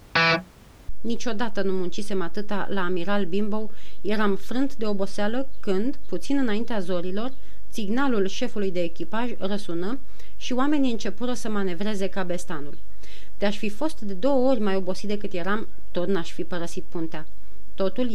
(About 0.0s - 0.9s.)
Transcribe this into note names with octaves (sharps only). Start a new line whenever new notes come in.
E3